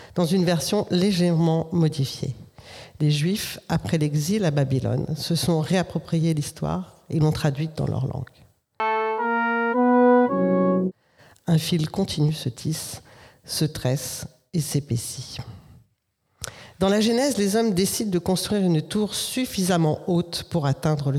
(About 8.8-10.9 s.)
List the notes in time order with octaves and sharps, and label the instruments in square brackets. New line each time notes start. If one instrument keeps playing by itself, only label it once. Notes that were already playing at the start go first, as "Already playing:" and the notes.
Already playing: [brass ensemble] A3 A4
A#3 A#4
B3 B4
C2 B2 F#3 C#4 C#5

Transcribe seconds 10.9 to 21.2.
Un fil continu se tisse, se tresse et s'épaissit. Dans la Genèse, les hommes décident de construire une tour suffisamment haute pour atteindre le